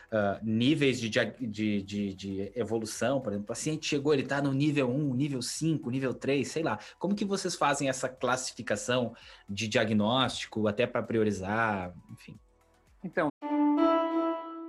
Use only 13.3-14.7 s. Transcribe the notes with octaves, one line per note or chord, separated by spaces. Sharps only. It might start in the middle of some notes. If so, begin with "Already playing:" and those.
D4
E4
E4